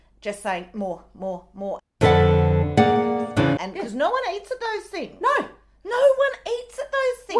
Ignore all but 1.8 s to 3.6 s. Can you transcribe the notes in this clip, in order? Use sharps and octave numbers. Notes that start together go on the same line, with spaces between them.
F2 D3 A4 B4 D5 F#5
A#3 G#4 D5 F#5
E2 C#3 E3 C4 D4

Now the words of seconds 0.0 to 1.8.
just saying more, more, more.